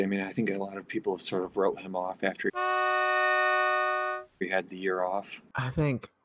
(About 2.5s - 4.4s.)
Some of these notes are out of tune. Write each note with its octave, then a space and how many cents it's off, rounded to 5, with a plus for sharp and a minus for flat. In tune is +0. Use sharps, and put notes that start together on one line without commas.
F#4 +0 D#5 -30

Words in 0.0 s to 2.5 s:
I mean, I think a lot of people have sort of wrote him off after